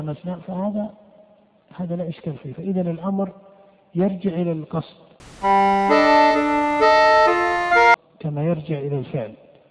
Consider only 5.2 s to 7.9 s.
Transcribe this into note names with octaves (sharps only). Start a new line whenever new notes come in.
G3
D4 A4 D#5
D4
A4 D#5
F4
A#4 F5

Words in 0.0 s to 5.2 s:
مثنى. فهذا هذا لا إشكال فيه. فإذا الأمر يرجع إلى القصد